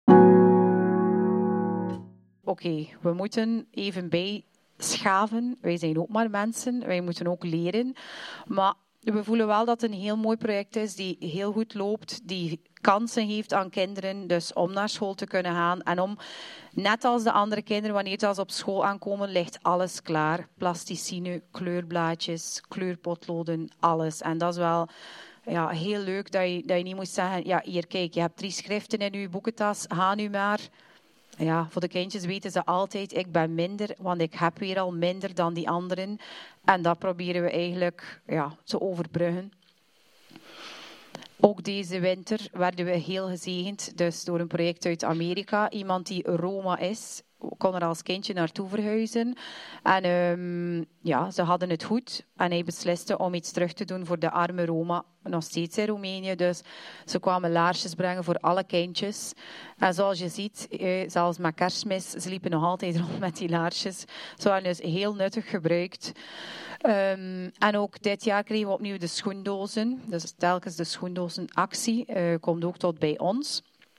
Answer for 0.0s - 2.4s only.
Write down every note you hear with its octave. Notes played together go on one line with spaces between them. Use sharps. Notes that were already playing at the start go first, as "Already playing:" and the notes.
A2 F#3 B3 F#4 G#5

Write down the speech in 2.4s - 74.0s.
Oké, we moeten even bijschaven. Wij zijn ook maar mensen. Wij moeten ook leren. Maar we voelen wel dat het een heel mooi project is, die heel goed loopt, die kansen heeft aan kinderen, dus om naar school te kunnen gaan. En om, net als de andere kinderen, wanneer ze op school aankomen, ligt alles klaar. Plasticine, kleurblaadjes, kleurpotloden, alles. En dat is wel ja, heel leuk dat je, dat je niet moet zeggen, ja, hier kijk, je hebt drie schriften in je boekentas, ga nu maar. Ja, voor de kindjes weten ze altijd, ik ben minder, want ik heb weer al minder dan die anderen. En dat proberen we eigenlijk ja, te overbruggen. Ook deze winter werden we heel gezegend, dus door een project uit Amerika. Iemand die Roma is, kon er als kindje naartoe verhuizen. En ehm, ja, ze hadden het goed. En hij besliste om iets terug te doen voor de arme Roma, nog steeds in Roemenië. Dus ze kwamen laarsjes brengen voor alle kindjes. En zoals je ziet, eh, zelfs met kerstmis, ze liepen nog altijd rond met die laarsjes. Ze waren dus heel nuttig gebruikt. Ehm, en ook dit jaar kregen we opnieuw de schoendozen. Dus telkens de schoendozenactie eh, komt ook tot bij ons.